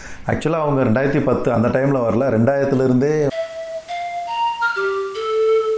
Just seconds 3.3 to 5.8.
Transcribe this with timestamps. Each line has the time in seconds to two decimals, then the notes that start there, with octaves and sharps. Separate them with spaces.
3.31 E5
3.89 F5
4.27 A#5
4.61 F6
4.76 G4
5.15 A4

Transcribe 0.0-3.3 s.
ஆக்சுவலாக அவங்க ரெண்டாயிரத்தி பத்து அந்த டைமில் வரல. ரெண்டாயிரத்துலேருந்தே